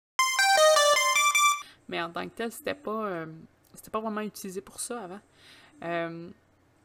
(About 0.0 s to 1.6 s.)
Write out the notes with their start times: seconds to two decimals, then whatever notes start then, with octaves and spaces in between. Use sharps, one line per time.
0.19 C6
0.39 G5
0.57 D#5
0.76 D5
0.96 C6
1.16 D6
1.34 D6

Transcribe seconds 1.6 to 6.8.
mais en tant que tel, c'était pas euh, c'était pas vraiment utilisé pour ça avant. Euh,